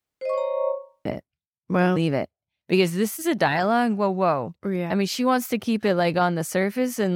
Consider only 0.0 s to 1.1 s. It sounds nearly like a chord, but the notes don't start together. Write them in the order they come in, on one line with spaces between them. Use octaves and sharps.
C5 D#5 C#6 C#5 A#5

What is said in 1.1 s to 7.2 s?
it, well, believe it, because this is a dialogue. Whoa, whoa. Yeah. I mean, she wants to keep it like on the surface, and